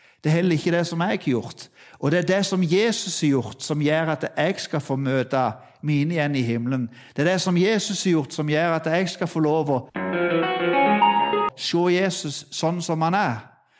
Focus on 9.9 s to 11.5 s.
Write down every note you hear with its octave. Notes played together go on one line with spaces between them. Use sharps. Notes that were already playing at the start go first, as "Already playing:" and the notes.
F#2
F3
E3
F#4
F3
C#4
G#3
A#5
C#2
G#4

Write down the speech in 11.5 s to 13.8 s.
se Jesus sånn som han er.